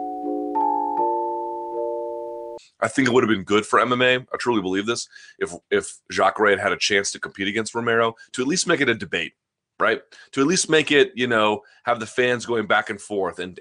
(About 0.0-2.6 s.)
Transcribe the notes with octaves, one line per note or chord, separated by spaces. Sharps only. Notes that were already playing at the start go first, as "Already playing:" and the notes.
Already playing: D4 F4 G#4 C5 F#5
D4 F4 G#4 C5
A5
G#5
F4 A#4 D5 A5
F4 A#4 D5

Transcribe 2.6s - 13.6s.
I think it would have been good for MMA. I truly believe this. If if Jacare had had a chance to compete against Romero, to at least make it a debate, right? To at least make it, you know, have the fans going back and forth and